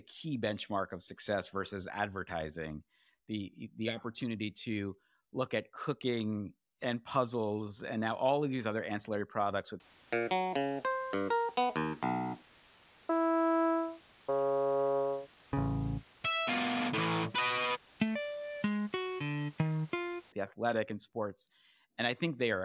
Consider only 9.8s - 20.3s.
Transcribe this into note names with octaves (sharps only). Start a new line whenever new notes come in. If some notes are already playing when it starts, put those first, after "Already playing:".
A#2
F#3
C#3
C5
G2
A#4
B3
D#2
B1
E4
C#3
A1 C#3
E5
B2 F4
A2 E3
B4 D#5
A3
D5
G#3
F#4
D3
D#3
F4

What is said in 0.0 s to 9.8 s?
key benchmark of success versus advertising the the opportunity to look at cooking and puzzles and now all of these other ancillary products with